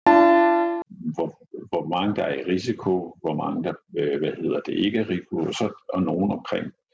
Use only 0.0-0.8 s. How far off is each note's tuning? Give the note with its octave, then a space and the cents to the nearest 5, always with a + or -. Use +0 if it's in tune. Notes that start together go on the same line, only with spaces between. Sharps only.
D4 +0 F4 -40 A5 +0